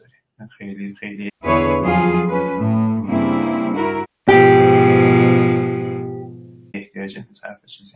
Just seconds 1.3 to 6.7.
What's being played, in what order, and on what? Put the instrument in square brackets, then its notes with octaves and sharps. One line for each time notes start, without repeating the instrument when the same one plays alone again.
[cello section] E2 D3 E4 G#4 B4 C#5
F2 F3 F#3 F4 G#4
C#4 B4
A2
G2 C#3 A#3 C4 E4
E4 F#4 A#4
[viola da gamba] G#2 B2 F3 [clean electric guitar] G4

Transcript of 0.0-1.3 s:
داری. خیلی خیلی